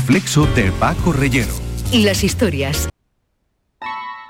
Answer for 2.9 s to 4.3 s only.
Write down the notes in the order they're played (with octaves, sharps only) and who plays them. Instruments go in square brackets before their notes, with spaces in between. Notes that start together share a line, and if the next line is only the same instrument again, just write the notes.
[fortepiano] A5 [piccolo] B5 [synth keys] C#6 E6 A#6